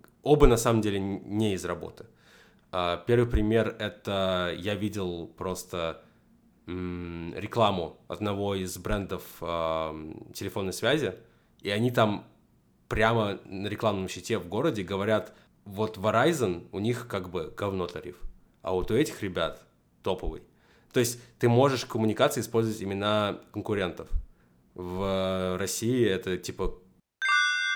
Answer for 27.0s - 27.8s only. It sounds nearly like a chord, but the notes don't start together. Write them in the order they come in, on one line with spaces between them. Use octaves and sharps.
G6 C7 D6 F#6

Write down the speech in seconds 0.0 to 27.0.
Оба на самом деле не из работы. А, первый пример— это я видел просто рекламу одного из брендов телефонной связи, и они там прямо на рекламном щите в городе говорят, вот Verizon, у них как бы говно тариф, а вот у этих ребят топовый. То есть ты можешь в коммуникации использовать имена конкурентов. В России это типа,